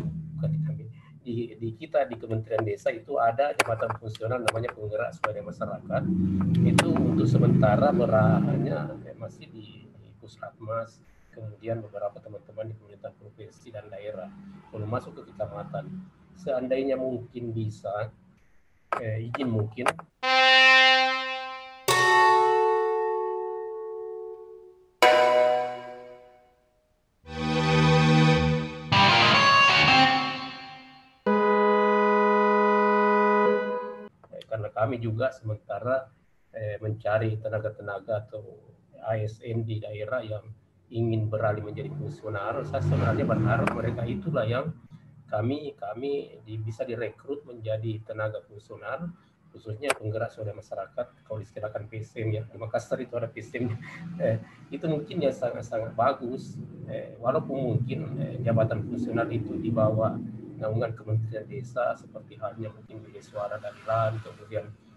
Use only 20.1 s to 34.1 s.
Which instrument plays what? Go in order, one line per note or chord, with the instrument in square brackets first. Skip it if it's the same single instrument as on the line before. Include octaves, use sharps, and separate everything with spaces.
[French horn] C4
[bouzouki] F#4 A4
[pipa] B2
[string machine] D#2 B4 G5 A5 C#6 D#6
[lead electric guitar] C3 G3
F4 A#4
A2 G#3
C#5
D2 F#4
C4
[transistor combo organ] G#3 B4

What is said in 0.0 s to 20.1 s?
bukan di kami di di, kita di Kementerian Desa itu ada jabatan fungsional namanya penggerak swadaya masyarakat itu untuk sementara berahannya ya, masih di, di Puslatmas kemudian beberapa teman-teman di pemerintahan provinsi dan daerah belum masuk ke kecamatan. Seandainya mungkin bisa eh, izin mungkin